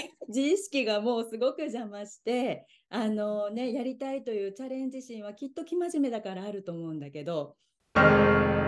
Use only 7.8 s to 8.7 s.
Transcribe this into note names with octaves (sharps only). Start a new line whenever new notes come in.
F1 F2 D#3 G#3 C4 C#6 F6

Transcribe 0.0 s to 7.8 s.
自意識がもうすごく邪魔してあの、ね、やりたいというチャレンジ心はきっと生真面目だからあると思うんだけど